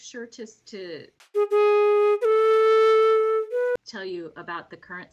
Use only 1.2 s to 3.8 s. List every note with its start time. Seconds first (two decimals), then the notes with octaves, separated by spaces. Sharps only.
1.35 G#4
1.51 G#4
2.21 B4
2.25 A4
3.52 B4